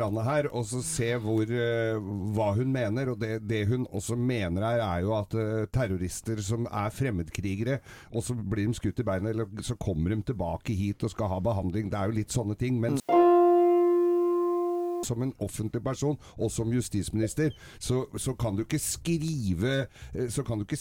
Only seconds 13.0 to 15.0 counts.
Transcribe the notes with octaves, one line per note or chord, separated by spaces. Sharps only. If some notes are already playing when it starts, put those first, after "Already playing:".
F4 E5 F5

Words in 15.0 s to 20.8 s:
som en offentlig person, og som justisminister, så, så kan du ikke skrive eh, Så kan du ikke